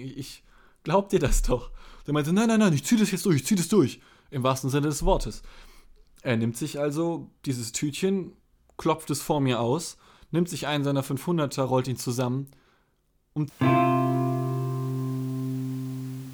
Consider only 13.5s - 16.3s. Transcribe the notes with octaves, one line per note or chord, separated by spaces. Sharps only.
C3 E4 F4